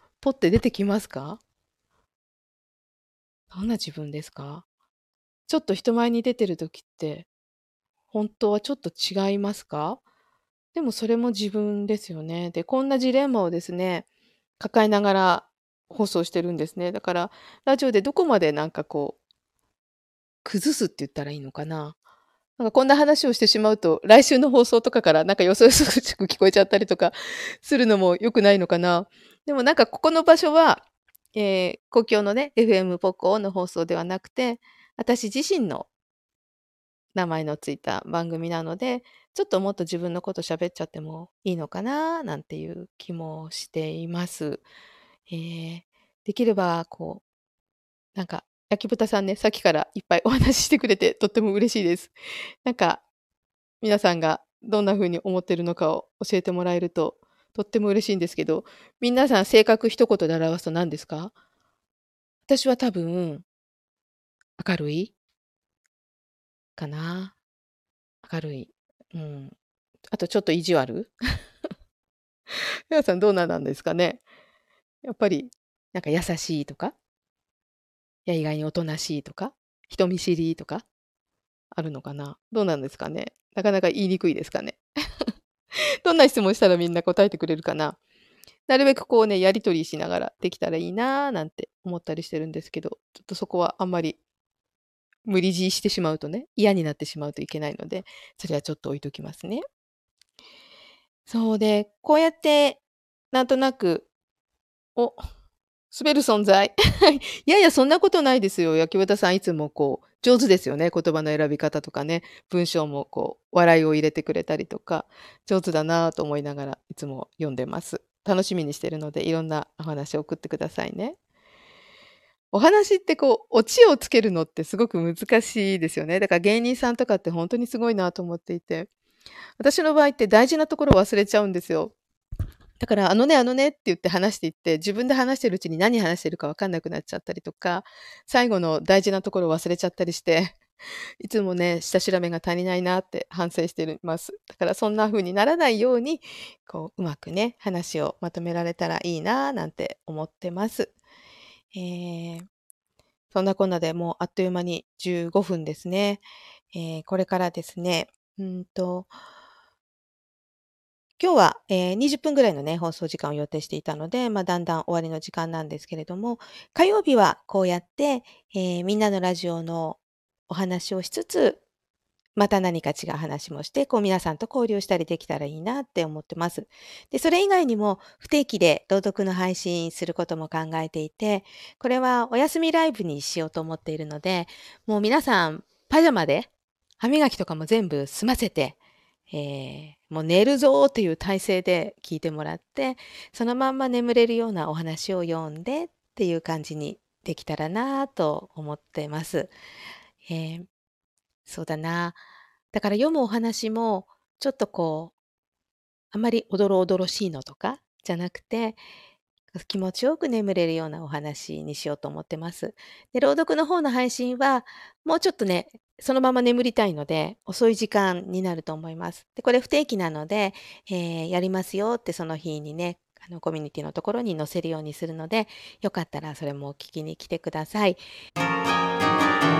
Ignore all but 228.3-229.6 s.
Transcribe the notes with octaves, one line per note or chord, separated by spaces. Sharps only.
F3 C#4 A4 A#4
A#3 A#4 D#5 G5 G#5
F#3 D#4 G4 G#4
G#3 D4 A#4 B4 D5
A#2 D3 E3 D4 F#4 G5